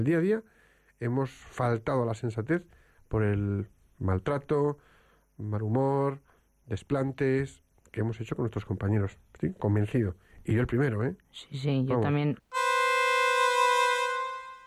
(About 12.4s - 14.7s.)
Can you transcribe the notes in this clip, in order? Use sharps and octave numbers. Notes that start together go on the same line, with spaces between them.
B4 C5